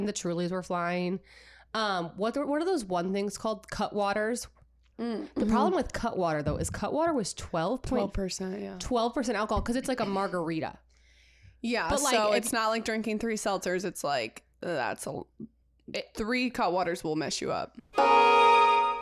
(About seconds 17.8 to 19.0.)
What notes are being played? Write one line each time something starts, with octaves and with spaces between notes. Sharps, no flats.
B3 C#4 G#4 A#4 D#6